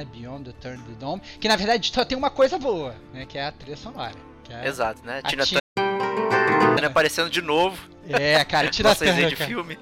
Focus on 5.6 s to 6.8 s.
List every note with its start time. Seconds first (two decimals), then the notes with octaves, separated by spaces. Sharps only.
5.77 G3 G5
6.00 C4 A#4
6.17 A3
6.30 F#4 G4 A4 C5
6.47 D#3 F4
6.60 B2 A3 B3